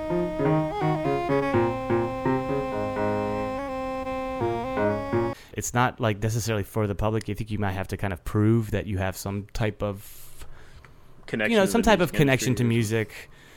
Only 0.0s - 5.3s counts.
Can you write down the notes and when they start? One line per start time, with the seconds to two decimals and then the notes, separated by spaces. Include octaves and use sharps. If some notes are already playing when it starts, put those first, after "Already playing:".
Already playing: D#4
0.10 F3
0.39 C#3
0.45 D#3
0.72 G#4
0.81 D#3 F#4
0.96 D#4
1.05 C#3 F4
1.29 C#3 C#4
1.42 C#4
1.53 A#2 C4
1.90 A#2
2.25 C3
2.49 C#3
2.72 G#2
2.96 G#2
3.58 C#4
3.68 C4
4.05 C4
4.41 A#2 A#3
4.64 C4
4.77 G#2
4.84 D#4
4.89 C#4
5.12 A#2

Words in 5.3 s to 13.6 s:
It's not like necessarily for the public. I think you might have to kind of prove that you have some type of Connection. you know to some type of music connection to music.